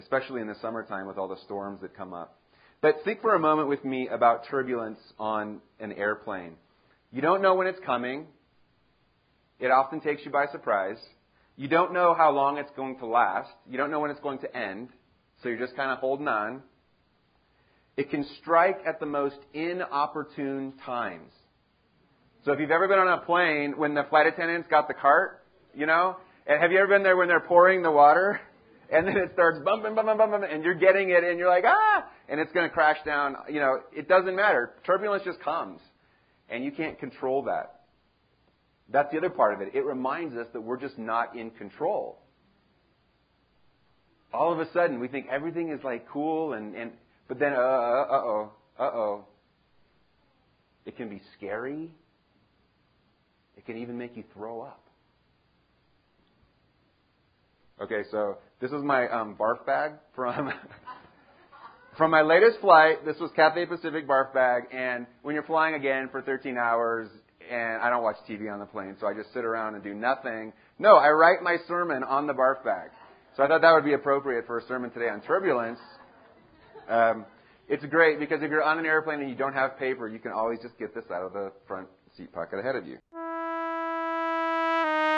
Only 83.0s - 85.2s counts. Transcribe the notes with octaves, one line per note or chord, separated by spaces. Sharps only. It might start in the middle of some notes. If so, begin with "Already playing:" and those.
E4
D#4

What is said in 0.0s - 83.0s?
especially in the summertime with all the storms that come up. But think for a moment with me about turbulence on an airplane. You don't know when it's coming. It often takes you by surprise. You don't know how long it's going to last. You don't know when it's going to end. So you're just kind of holding on. It can strike at the most inopportune times. So if you've ever been on a plane when the flight attendant's got the cart you know? And have you ever been there when they're pouring the water? And then it starts bumping, bumping, bumping, and you're getting it, and you're like, ah! And it's going to crash down. You know, it doesn't matter. Turbulence just comes. And you can't control that. That's the other part of it. It reminds us that we're just not in control. All of a sudden, we think everything is like cool, and, and but then, uh, uh, uh oh, uh oh. It can be scary. It can even make you throw up. Okay, so this is my um, barf bag from from my latest flight. This was Cathay Pacific barf bag, and when you're flying again for 13 hours, and I don't watch TV on the plane, so I just sit around and do nothing. No, I write my sermon on the barf bag. So I thought that would be appropriate for a sermon today on turbulence. Um, it's great because if you're on an airplane and you don't have paper, you can always just get this out of the front seat pocket ahead of you.